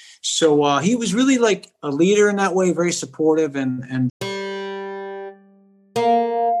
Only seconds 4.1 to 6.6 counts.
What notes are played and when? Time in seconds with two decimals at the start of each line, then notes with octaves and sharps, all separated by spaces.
4.21 G3
5.96 A#3